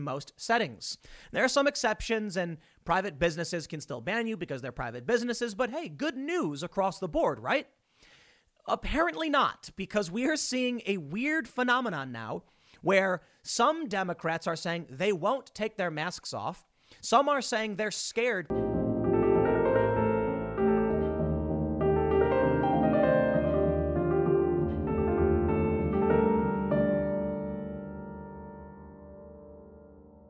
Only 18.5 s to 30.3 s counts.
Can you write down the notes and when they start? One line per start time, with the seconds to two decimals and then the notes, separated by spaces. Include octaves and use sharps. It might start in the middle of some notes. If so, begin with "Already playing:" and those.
Already playing: A#1 A2 F3 C4 D#4 G4
18.73 A#1 A2 F3 C4 D#4
19.04 A#1 A2 F3 C4 D#4 G4
19.13 A4
19.23 G4
19.35 A#1 A2 F3 C4 D#4 A4
19.45 A#4
19.55 A#4
19.65 A1 A2 A3 C5
19.76 A#4
19.96 A1 A2 A3 A4
20.27 A1 A2 A3
20.58 A1 A2 A3 G4
20.68 A4
20.78 G4
20.88 D#2 D#3 A3 D#4
21.19 D#2 D#3 A3 D#4
21.50 D#2 D#3 A3 D#4
21.80 D#2 D#3 A3 D#4 G4
21.96 A4
22.11 D2 C3 D#3 A3 D4 G4
22.21 A#4
22.32 C5
22.42 D2 C3 D#3 A3 D4 C5
22.63 G5
22.72 D2 C3 D#3 A3 D4 F5
22.83 D#5
22.93 D5
23.03 D2 C3 D#3 A3 D4 C5
23.34 D#2 D3 F3 D#5
23.44 D5
23.54 G4
23.65 D#2 D3 F3
23.96 D#2 D3 F3 F4
24.11 G4
24.26 D#2 D3 F3 G4
24.57 F1 D#2 D3
24.87 F1 D#2 D3 A4
24.98 G4
25.08 F4
25.18 F1 D#2 D3 G4
25.48 F1 D#2 D3 A4
25.79 D2 D3 G3
25.93 G4
26.02 A4
26.10 D2 D3 G3 A#4
26.41 D2 D3 G3
26.71 D2 D3 G3 D5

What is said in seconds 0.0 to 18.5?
most settings. There are some exceptions, and private businesses can still ban you because they're private businesses, but hey, good news across the board, right? Apparently not, because we are seeing a weird phenomenon now where some Democrats are saying they won't take their masks off some are saying they're scared